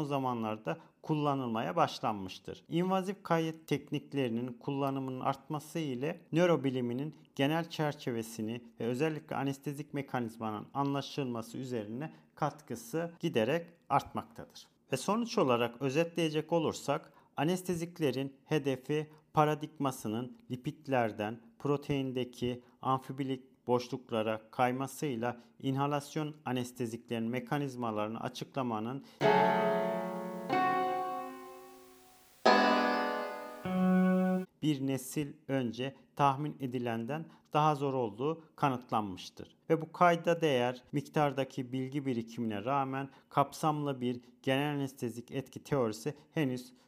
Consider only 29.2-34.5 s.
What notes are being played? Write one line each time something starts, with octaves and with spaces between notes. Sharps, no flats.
F3 F#3 A3 G#4
C4 F#4
G#3 B3 D4
F#3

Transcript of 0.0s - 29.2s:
zamanlarda kullanılmaya başlanmıştır. İnvazif kayıt tekniklerinin kullanımının artması ile nörobiliminin genel çerçevesini ve özellikle anestezik mekanizmanın anlaşılması üzerine katkısı giderek artmaktadır. Ve sonuç olarak özetleyecek olursak anesteziklerin hedefi paradigmasının lipidlerden proteindeki amfibilik boşluklara kaymasıyla inhalasyon anesteziklerin mekanizmalarını açıklamanın